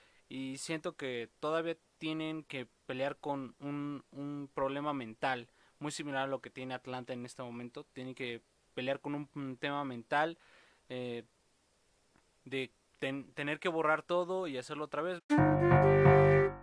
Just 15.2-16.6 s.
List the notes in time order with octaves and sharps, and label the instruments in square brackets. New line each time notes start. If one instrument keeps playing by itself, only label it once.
[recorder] D4
[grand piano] G1 [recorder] D#4
[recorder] F4
[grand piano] G1
[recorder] G4
[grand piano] G1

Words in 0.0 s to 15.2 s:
y siento que todavía tienen que pelear con un, un problema mental muy similar a lo que tiene Atlanta en este momento. Tienen que pelear con un, tema mental eh, de tener que borrar todo y hacerlo otra vez.